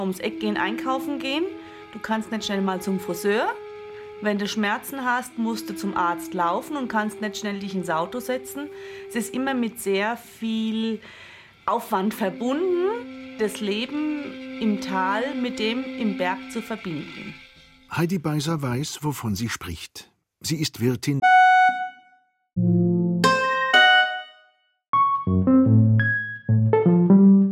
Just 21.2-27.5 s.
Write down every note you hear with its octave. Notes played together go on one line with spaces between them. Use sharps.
F#5
A2 F3
C5
A#6
D#5 F#5
C#6
F#2
C4
A2
G#6
A2
A4
F3
G3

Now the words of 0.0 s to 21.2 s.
ums Eck gehen, einkaufen gehen. Du kannst nicht schnell mal zum Friseur. Wenn du Schmerzen hast, musst du zum Arzt laufen und kannst nicht schnell dich ins Auto setzen. Es ist immer mit sehr viel Aufwand verbunden, das Leben im Tal mit dem im Berg zu verbinden. Heidi Beiser weiß, wovon sie spricht. Sie ist Wirtin